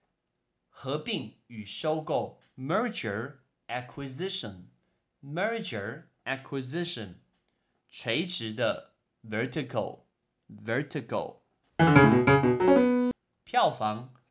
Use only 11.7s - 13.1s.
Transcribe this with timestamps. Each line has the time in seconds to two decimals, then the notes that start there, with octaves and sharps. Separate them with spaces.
11.79 E3
11.87 D3
11.96 C#3
12.03 A2
12.12 B2
12.27 C#3
12.43 B2
12.60 F#3
12.68 C#4
12.76 B3